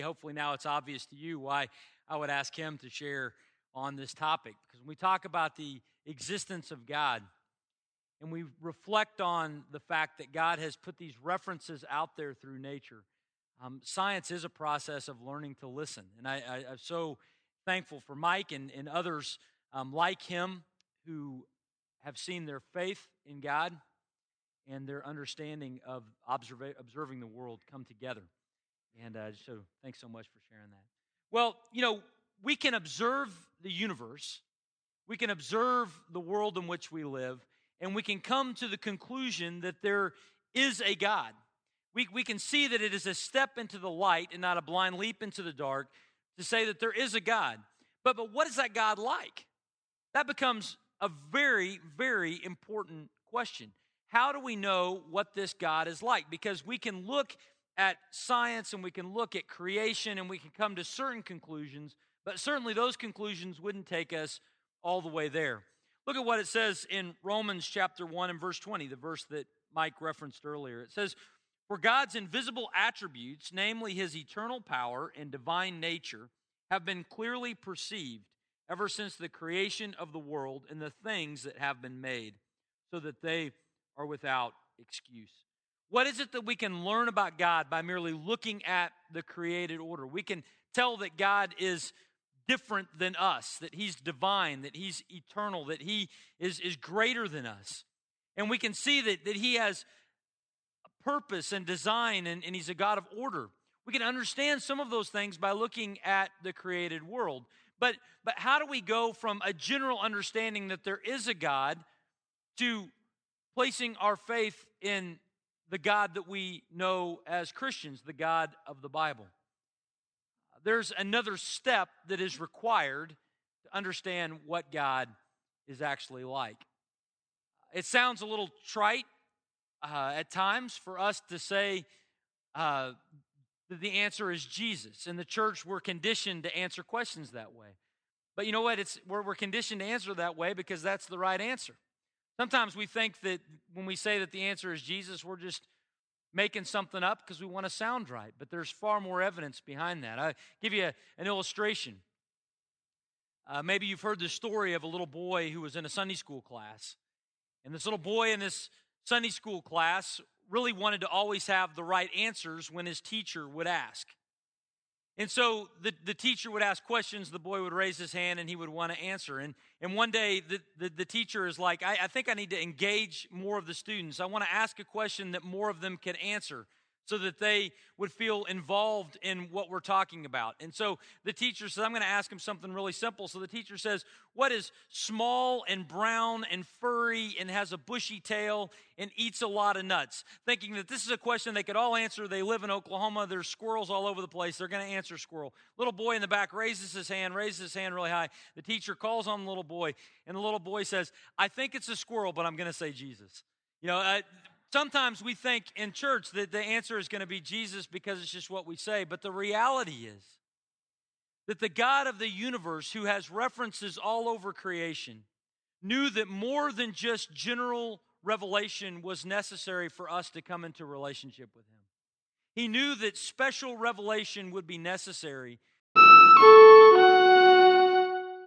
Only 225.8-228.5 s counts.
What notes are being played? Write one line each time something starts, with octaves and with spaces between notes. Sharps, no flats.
E6
A4 C#6
F#4 F#5